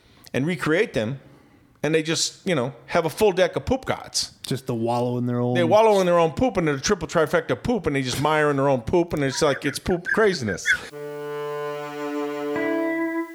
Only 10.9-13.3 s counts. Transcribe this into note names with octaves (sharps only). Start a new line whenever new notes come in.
D3
E4